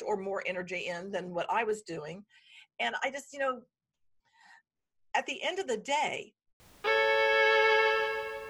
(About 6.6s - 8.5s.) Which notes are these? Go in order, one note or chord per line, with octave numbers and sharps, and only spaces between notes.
A4 C#5